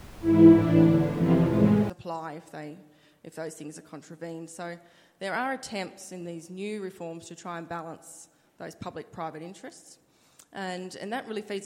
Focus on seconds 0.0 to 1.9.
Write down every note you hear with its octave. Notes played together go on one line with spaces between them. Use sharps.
G#2 E3 E4
A2 E3 D4
E2 D3
F2 C3 E3 F3
A2 E3 G#3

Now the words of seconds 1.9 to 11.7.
apply if they if those things are contravened. So there are attempts in these new reforms to try and balance those public-private interests. And, and that really feeds